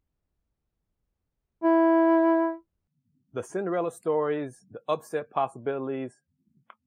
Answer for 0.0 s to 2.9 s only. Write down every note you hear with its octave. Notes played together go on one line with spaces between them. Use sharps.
E4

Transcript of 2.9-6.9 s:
the Cinderella stories, the upset possibilities